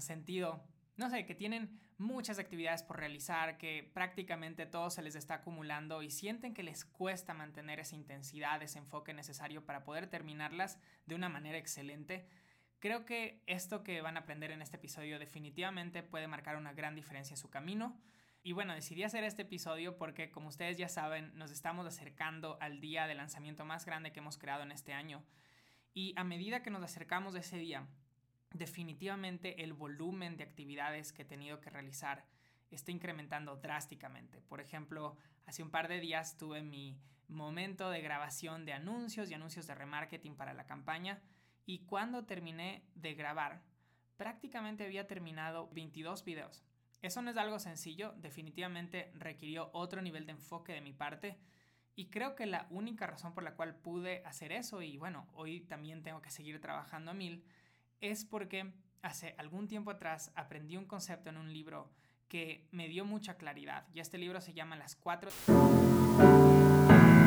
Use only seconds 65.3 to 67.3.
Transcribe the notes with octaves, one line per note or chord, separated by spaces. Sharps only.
F#1 F2 C3 F3 A3
F2 D3 G3
B1 A2 E3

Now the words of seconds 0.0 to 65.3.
sentido no sé, que tienen muchas actividades por realizar, que prácticamente todo se les está acumulando y sienten que les cuesta mantener esa intensidad, ese enfoque necesario para poder terminarlas de una manera excelente. Creo que esto que van a aprender en este episodio definitivamente puede marcar una gran diferencia en su camino. Y bueno, decidí hacer este episodio porque, como ustedes ya saben, nos estamos acercando al día de lanzamiento más grande que hemos creado en este año. Y a medida que nos acercamos a ese día, definitivamente el volumen de actividades que he tenido que realizar está incrementando drásticamente. Por ejemplo, hace un par de días tuve mi momento de grabación de anuncios y anuncios de remarketing para la campaña y cuando terminé de grabar, prácticamente había terminado 22 videos. Eso no es algo sencillo, definitivamente requirió otro nivel de enfoque de mi parte y creo que la única razón por la cual pude hacer eso y bueno, hoy también tengo que seguir trabajando a mil es porque hace algún tiempo atrás aprendí un concepto en un libro que me dio mucha claridad y este libro se llama Las cuatro